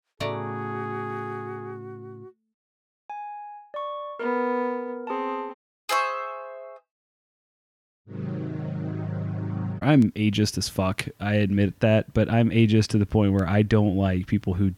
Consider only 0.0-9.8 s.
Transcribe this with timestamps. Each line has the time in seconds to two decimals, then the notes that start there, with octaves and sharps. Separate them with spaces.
0.20 A2 C#3 A3 F#4 G#4 D5 A#5
3.10 G#5
3.74 D5 C#6
4.19 B3 A#4
5.07 C4 G#4 A5
5.89 G#4 C5 E5 C#6
8.05 G#2 C3 D#3 F#3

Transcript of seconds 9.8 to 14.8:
I'm ageist as fuck. I admit that, but I'm ageist to the point where I don't like people who